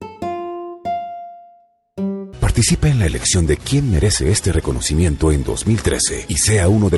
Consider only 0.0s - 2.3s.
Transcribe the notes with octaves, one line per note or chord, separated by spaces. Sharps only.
A4
F4
F5
G3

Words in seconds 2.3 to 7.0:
Participa en la elección de quién merece este reconocimiento en 2013 y sea uno de